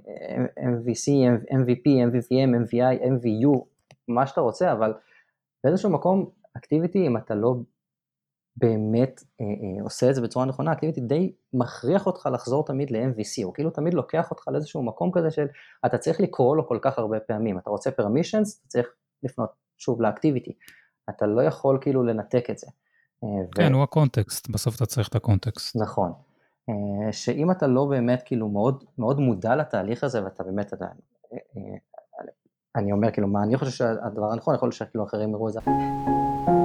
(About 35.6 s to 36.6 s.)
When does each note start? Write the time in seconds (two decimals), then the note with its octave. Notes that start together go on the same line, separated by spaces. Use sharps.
35.66 C#3 G#5
36.07 C#3 G#5
36.47 F3 F5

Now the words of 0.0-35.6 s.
MVC, MVP, MVVM, MVI, MVU, מה שאתה רוצה, אבל באיזשהו מקום אקטיביטי, אם אתה לא באמת אה, אה, עושה את זה בצורה נכונה, אקטיביטי די מכריח אותך לחזור תמיד ל-MVC, הוא כאילו תמיד לוקח אותך לאיזשהו מקום כזה של אתה צריך לקרוא לו כל כך הרבה פעמים, אתה רוצה permissions, אתה צריך לפנות שוב לאקטיביטי, אתה לא יכול כאילו לנתק את זה. אה, כן, ו... הוא ה context, בסוף אתה צריך את הקונטקסט. נכון, אה, שאם אתה לא באמת כאילו מאוד, מאוד מודע לתהליך הזה ואתה באמת, אתה אני אומר כאילו מה אני חושב שהדבר הנכון, יכול להיות שכאילו אחרים יראו את זה